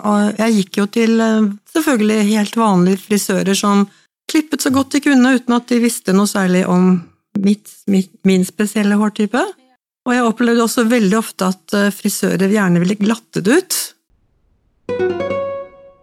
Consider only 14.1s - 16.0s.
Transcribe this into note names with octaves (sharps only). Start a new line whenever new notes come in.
B4
F#4
F4
C#5
C#5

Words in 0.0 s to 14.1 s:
Og jeg gikk jo til eh, selvfølgelig helt vanlige frisører som klippet så godt de kunne uten at de visste noe særlig om mitt, mitt, min spesielle hårtype. Og jeg opplevde også veldig ofte at eh, frisører gjerne ville glatte det ut.